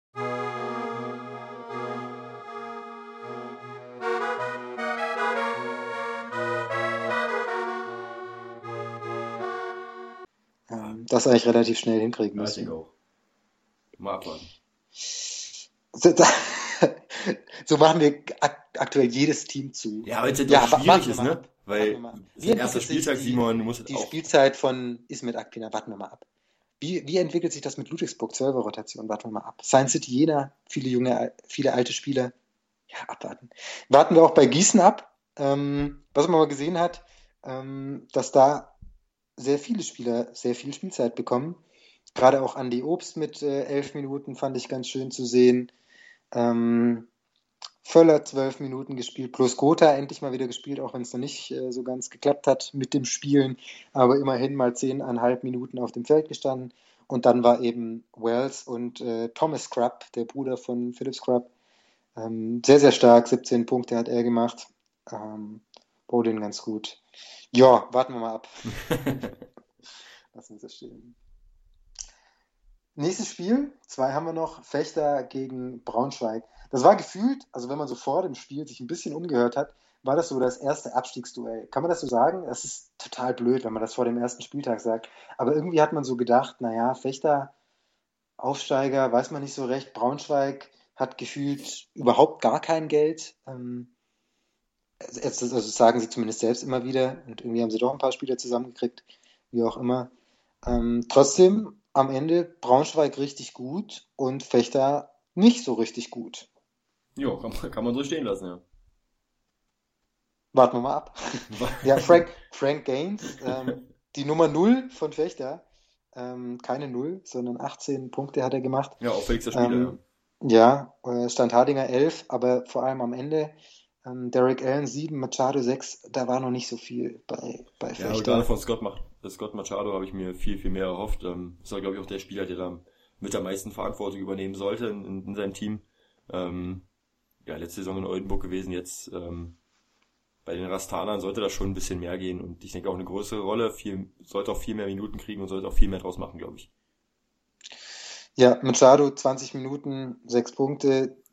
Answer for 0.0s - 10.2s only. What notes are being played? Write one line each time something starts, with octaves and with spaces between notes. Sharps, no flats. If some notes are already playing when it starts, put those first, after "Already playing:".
B2 G#4
A#3
B2
A#3
B2 G#4
A#3
A#3
A#3
B2
B2
A#3 F#4 A#4
G#4 B4
B2 B4 D#5
A#3 D#5 F#5
E5 G#5
A#3 G#4 B4
A#4 C#5
B2
A#3
A#2 B4 D#5
A#2 C#5 E5
E5
A#3 B4 D#5
G#4 B4
A#3 F#4 A#4
F#4
A#2
A#2
A#2 G#4
A#2 G#4
A#3 F#4
A#3